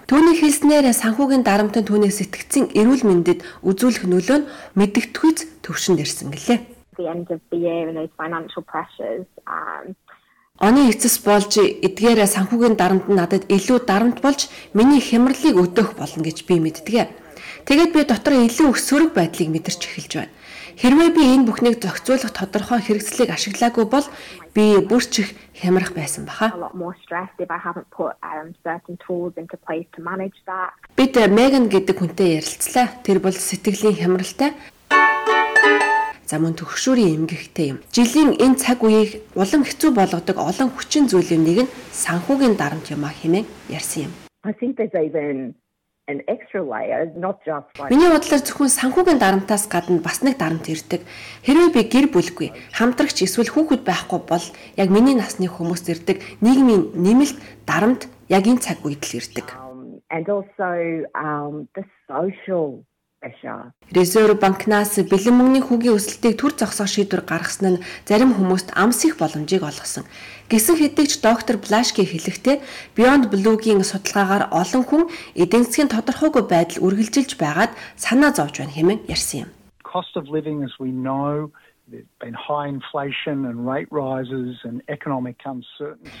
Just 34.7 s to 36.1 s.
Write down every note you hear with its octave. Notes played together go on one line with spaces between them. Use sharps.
D4 F#4 A4 A5
D4 F#4 A4
A5
D4 G#4 B5
A5